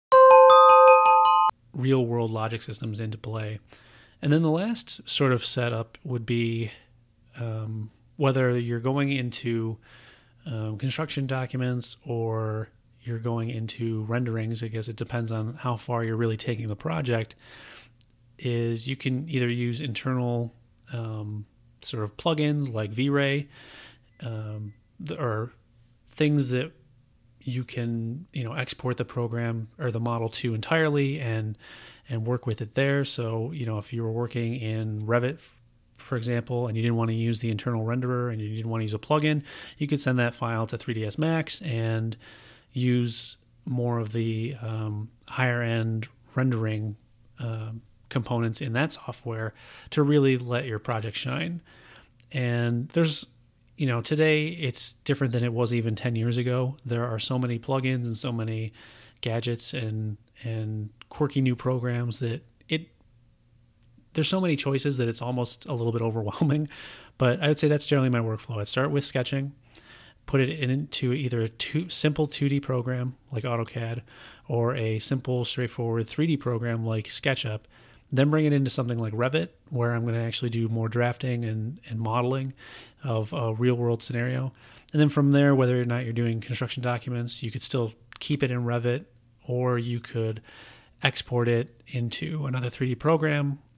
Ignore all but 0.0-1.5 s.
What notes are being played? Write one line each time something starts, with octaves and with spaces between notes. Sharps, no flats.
C5 C6
A5
D#6
A5
A5
A5
C6